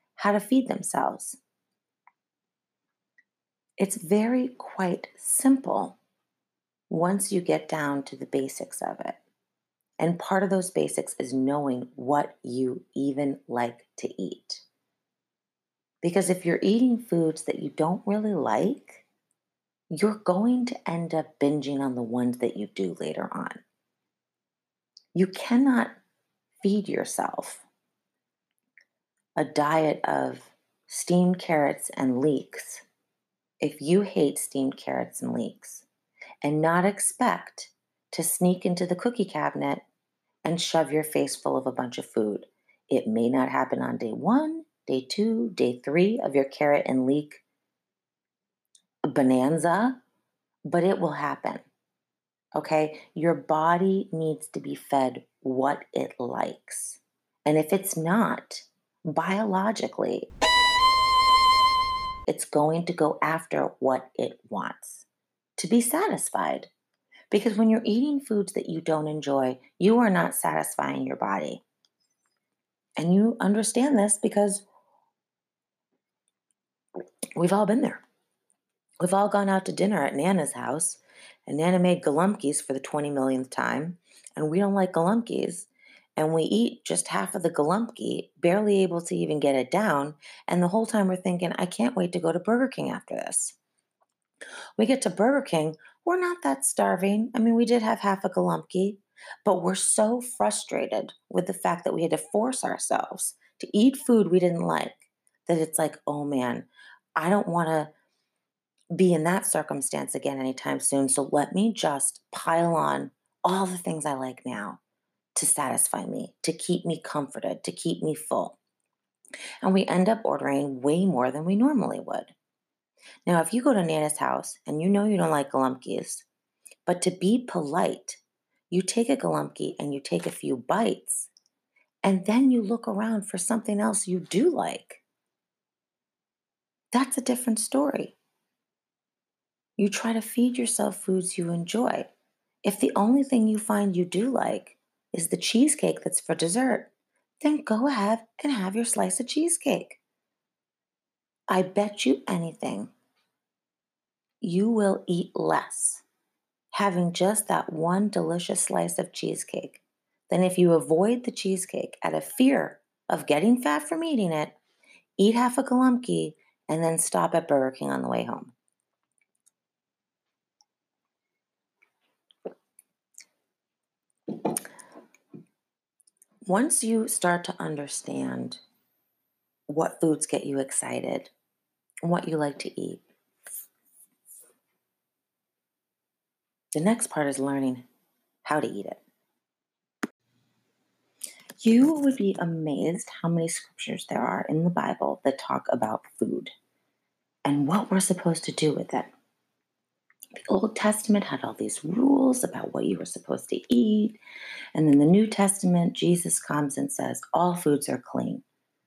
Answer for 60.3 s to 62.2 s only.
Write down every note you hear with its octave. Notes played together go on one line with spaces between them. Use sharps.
B5
C6